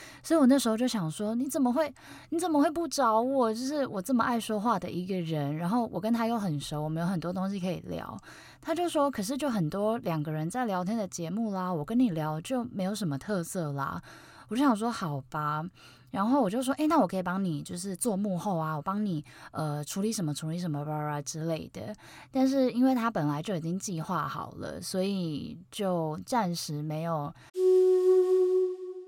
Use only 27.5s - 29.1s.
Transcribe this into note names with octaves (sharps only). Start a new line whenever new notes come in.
F#4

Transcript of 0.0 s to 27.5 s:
所以我那时候就想说，你怎么会，你怎么会不找我？就是我这么爱说话的一个人，然后我跟他又很熟，我们有很多东西可以聊。他就说，可是就很多两个人在聊天的节目啦，我跟你聊就没有什么特色啦。我就想说，好吧。然后我就说，哎，那我可以帮你，就是做幕后啊，我帮你呃处理什么处理什么吧吧之类的。但是因为他本来就已经计划好了，所以就暂时没有